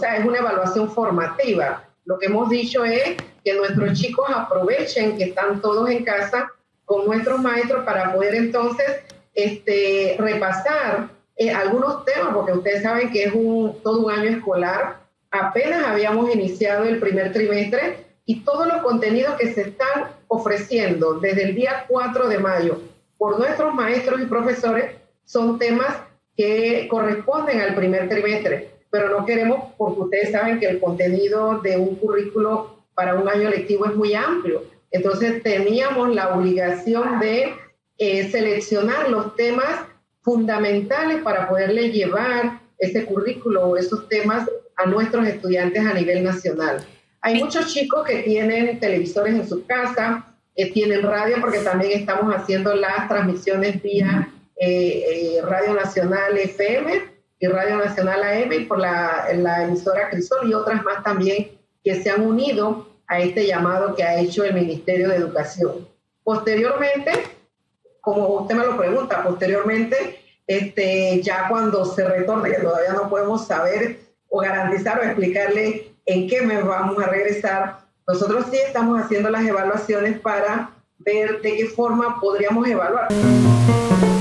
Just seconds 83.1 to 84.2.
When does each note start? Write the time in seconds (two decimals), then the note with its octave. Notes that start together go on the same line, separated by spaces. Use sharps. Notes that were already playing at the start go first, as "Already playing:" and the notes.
Already playing: G#3
83.22 B2
83.45 A#2
83.68 A#3
83.91 F#3
84.03 A4